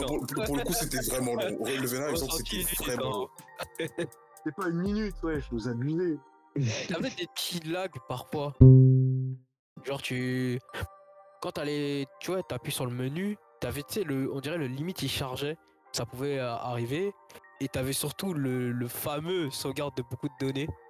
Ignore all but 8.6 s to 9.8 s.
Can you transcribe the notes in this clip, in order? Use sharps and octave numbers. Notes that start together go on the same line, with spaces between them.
C3